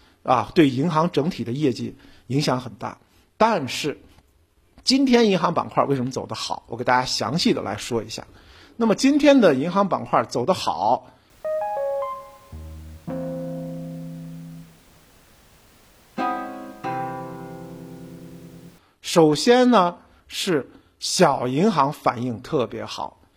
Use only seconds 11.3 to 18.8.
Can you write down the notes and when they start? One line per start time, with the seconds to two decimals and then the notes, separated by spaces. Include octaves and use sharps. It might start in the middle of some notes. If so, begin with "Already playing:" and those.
11.45 D#5
11.61 G#5
11.77 C#5
12.02 C6
12.52 D#2
13.07 E3 A#3 C4
16.18 G#3 C4 C#4 E4 D#5 F#5
16.84 F2 C3 E3 C4